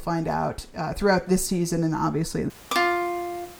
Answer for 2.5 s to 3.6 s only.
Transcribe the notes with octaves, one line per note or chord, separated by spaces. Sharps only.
F4 D6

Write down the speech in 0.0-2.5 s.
find out uh, throughout this season and obviously in